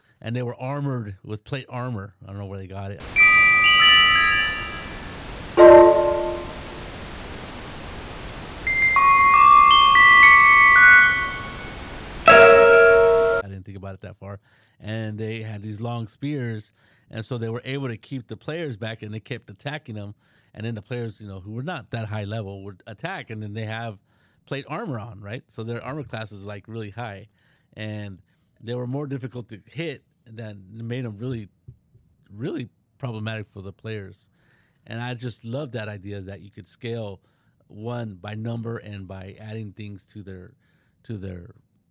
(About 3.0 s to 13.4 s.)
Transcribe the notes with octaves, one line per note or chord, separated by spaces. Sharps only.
D#6 B6 D7
D7 F7 F#7
E6 A6 F#7
G#6
F4 A4 D5 D#5 A5 C6
C7
C7
C#6
D6
G7
B6
C#7
F#6
A#4 C#5 E5